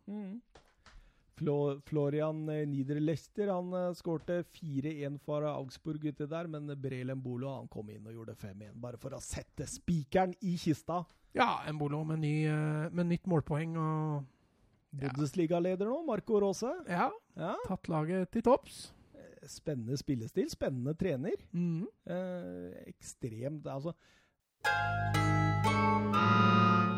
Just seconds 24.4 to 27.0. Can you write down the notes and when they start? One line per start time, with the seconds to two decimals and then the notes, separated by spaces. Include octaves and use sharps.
24.65 G#1 C5 F5 G#5
25.14 D#3 G#4 E5
25.64 G#3 D4 A4 C5 C#6
26.14 A2 F3 F#3 E4 D#6 F6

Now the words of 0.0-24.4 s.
Mm. Florian Niederlester han uh, skårte 4-1 for Augsburg uti der, men Brel Embolo han kom inn og gjorde 5-1, bare for å sette spikeren i kista. Ja, Embolo med, ny, uh, med nytt målpoeng og Bundesliga-leder nå, Marco Rose. Ja, ja. tatt laget til topps. Spennende spillestil, spennende trener. Mm. Eh, ekstremt Altså,